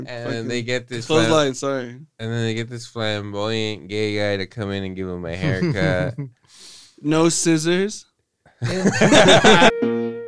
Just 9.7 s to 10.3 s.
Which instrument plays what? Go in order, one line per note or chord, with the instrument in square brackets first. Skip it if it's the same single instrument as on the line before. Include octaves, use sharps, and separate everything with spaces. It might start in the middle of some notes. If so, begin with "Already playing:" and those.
Already playing: [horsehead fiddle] A#4
[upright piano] A#2 A#3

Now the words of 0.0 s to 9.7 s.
and then they get this flam- clothesline. Sorry. and then they get this flamboyant gay guy to come in and give him a haircut. No scissors. Dude,